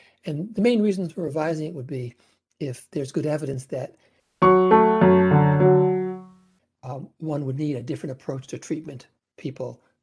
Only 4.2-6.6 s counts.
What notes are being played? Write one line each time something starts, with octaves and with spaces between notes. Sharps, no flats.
F#3 C#6
A3
F#2
D3
F#3